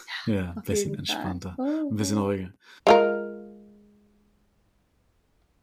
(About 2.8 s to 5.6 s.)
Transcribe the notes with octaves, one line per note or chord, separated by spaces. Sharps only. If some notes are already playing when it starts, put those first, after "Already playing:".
G#3 F4 A#4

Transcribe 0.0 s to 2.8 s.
Ja, ein auf bisschen jeden Fall. entspannter. Oh, Ein bisschen ruhiger.